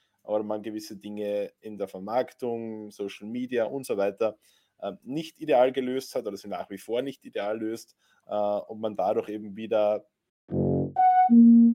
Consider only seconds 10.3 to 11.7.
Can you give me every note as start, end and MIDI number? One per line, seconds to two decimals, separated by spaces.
10.51 10.80 30
10.97 11.26 78
11.30 11.70 58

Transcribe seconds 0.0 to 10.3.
aber man gewisse Dinge in der Vermarktung, Social Media und so weiter äh, nicht ideal gelöst hat oder sie nach wie vor nicht ideal löst äh, und man dadurch eben wieder